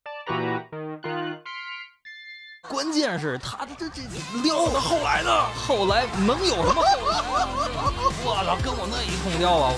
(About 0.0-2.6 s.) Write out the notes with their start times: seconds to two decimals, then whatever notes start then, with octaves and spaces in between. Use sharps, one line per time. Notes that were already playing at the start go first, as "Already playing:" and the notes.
0.06 D5 A5
0.26 A#2 E3 F#4 G4 B4 A#5
0.72 D#3
1.03 D#3 F4 F#6
1.45 C6 F6 B6 C#7 D7
2.05 A6 C7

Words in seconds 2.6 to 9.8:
关键是他这这这撩的，后来呢？后来能有什么后来？我操！跟我那一通撩啊